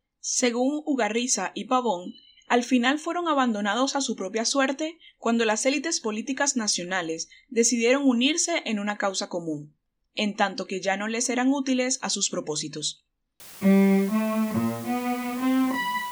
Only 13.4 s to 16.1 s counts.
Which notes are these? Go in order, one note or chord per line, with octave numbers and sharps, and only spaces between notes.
G3
A3
A#2
B3
C4
B5